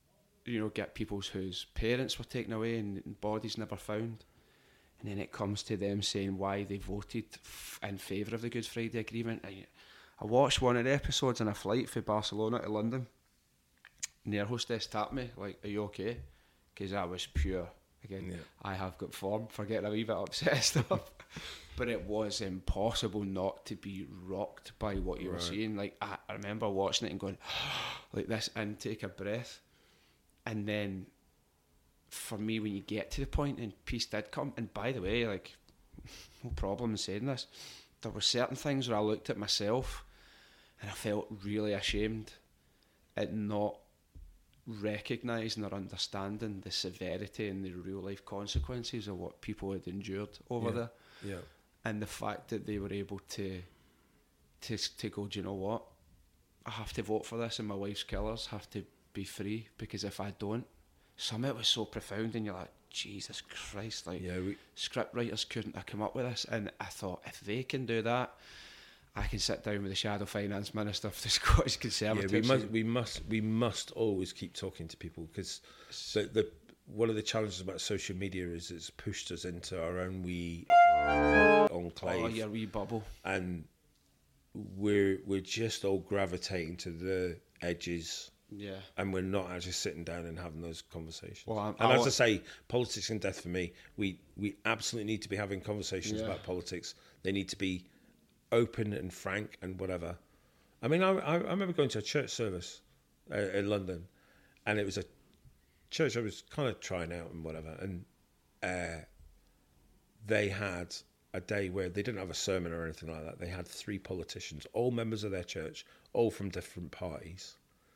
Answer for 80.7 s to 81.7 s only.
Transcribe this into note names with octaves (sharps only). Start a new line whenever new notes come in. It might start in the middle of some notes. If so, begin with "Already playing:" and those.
Already playing: F5
D2
D3 G5
G5
G#3 G#5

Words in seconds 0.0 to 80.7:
you know get people whose parents were taken away and, and bodies never found. And then it comes to them saying why they voted f- in favour of the Good Friday Agreement. I, I watched one of the episodes on a flight from Barcelona to London. And their hostess tapped me, like, Are you okay? Because I was pure. Again, Yeah. I have got form for getting a wee bit upset and stuff. but it was impossible not to be rocked by what you were Right. seeing. Like, I, I remember watching it and going, like this, and take a breath. And then for me, when you get to the point and peace did come, and by the way, like, no problem in saying this, there were certain things where I looked at myself and I felt really ashamed at not recognising or understanding the severity and the real life consequences of what people had endured over Yeah. there Yeah. and the fact that they were able to to to go, do you know what? I have to vote for this, and my wife's killers have to be free because if I don't, some of it was so profound, and you're like, Jesus Christ, like Yeah. We, script writers couldn't have come up with this, and I thought if they can do that, I can sit down with the shadow finance minister of the Scottish yeah, Conservatives. we must, we must, we must always keep talking to people because the, the one of the challenges about social media is it's pushed us into our own wee